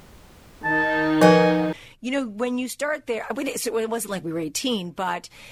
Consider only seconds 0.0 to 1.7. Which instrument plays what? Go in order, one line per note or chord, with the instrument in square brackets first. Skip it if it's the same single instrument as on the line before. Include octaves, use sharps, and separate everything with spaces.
[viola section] D#3 D#4 [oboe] A5
[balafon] F3 A#4 B4 [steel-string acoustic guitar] D#5 F#5 [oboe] G#5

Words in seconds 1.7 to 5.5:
you know, when you start there, so it wasn't like we were 18, but